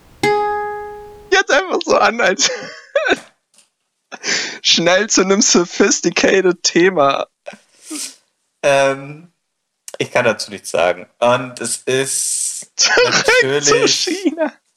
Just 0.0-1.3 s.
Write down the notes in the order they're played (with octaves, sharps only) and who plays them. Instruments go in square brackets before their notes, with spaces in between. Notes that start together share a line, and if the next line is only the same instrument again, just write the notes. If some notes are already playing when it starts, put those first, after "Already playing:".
[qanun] G#4